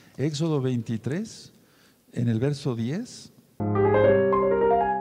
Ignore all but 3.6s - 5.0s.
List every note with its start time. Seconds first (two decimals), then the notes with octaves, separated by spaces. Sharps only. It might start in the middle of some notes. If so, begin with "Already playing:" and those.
Already playing: G#2 F3 G#3
3.75 G4
3.85 G#4
3.94 C5
4.03 C3 G3 C#5
4.32 C6
4.42 C#5
4.51 A#4
4.61 A#4
4.71 F5
4.81 G#5